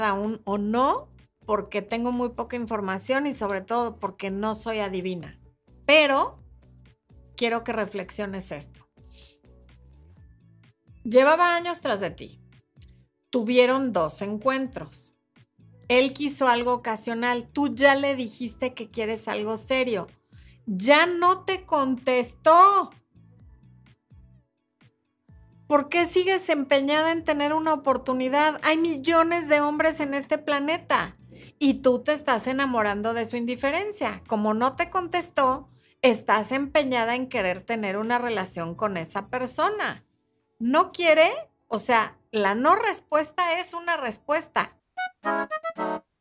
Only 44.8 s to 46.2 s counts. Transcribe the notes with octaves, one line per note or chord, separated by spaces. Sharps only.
F#5
G#3 C#4 E4 D#5
C#5
D#5
E5
F#3 A3 D#4 E5